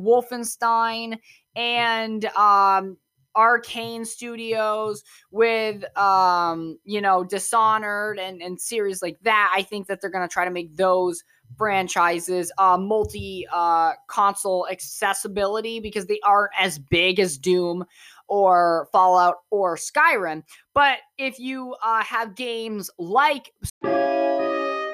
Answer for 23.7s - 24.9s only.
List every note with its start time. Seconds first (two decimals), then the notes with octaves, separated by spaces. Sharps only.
23.84 C#4 E4 G4 C#5 F5 G#5
24.40 G4 D#5